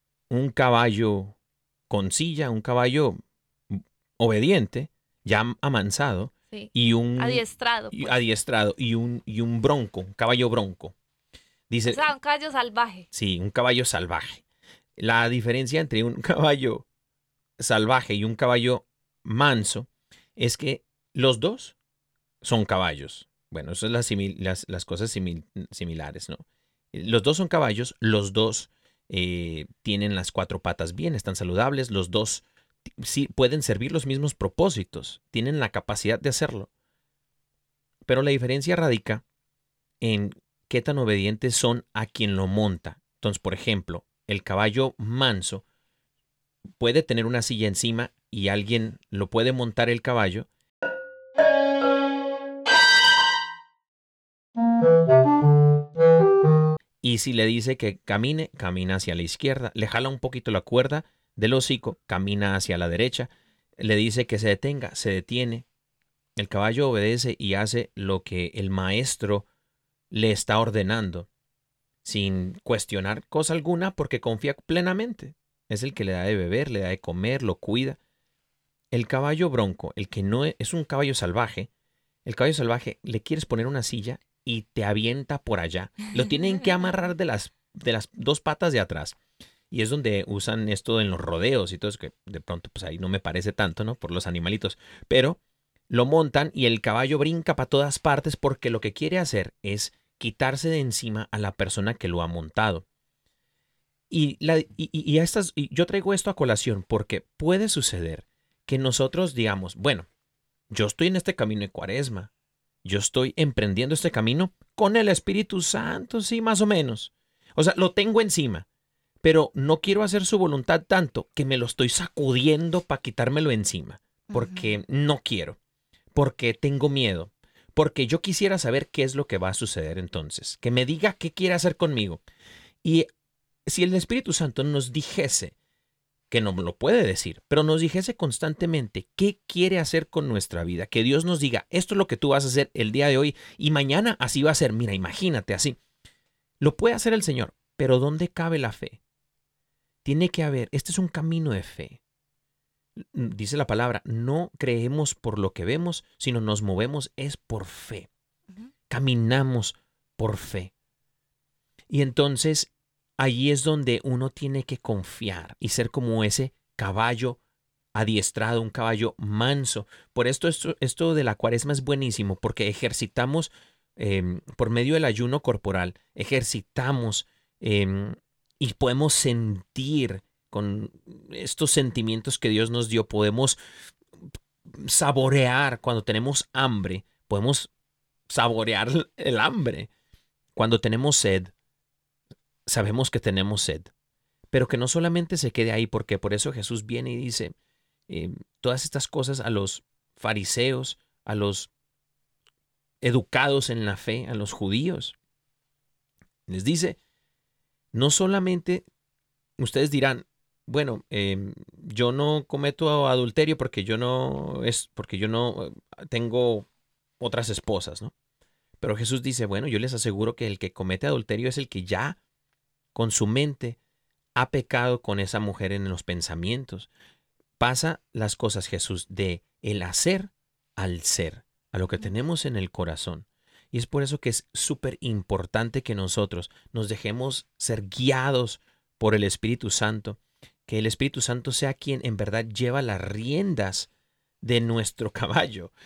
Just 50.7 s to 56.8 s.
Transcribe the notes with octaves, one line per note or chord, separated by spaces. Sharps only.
C5
C#4 D5 D#5
B4
A#5 B5 G6
C6
A#3
E3
C3
D4
D3
E3
G4
D#3